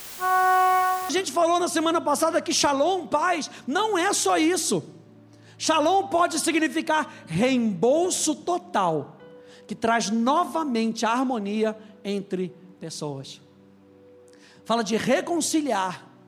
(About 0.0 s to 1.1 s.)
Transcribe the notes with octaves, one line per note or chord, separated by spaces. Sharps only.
F#4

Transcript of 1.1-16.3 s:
gente falou na semana passada que shalom, paz, não é só isso. Shalom pode significar reembolso total, que traz novamente a harmonia entre pessoas. Fala de reconciliar